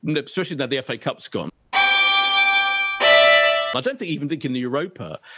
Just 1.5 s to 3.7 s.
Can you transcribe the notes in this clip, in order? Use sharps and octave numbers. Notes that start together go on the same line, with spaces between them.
G5 D6
D5 E5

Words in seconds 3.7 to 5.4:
I don't think even think in the Europa